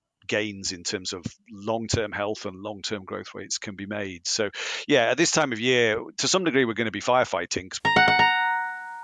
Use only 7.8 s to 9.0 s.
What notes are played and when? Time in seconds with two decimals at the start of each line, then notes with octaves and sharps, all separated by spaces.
7.85 A#5
7.96 F#5
8.08 F#5
8.19 A#5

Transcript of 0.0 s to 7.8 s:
gains in terms of long-term health and long-term growth rates can be made so yeah at this time of year to some degree we're going to be firefighting because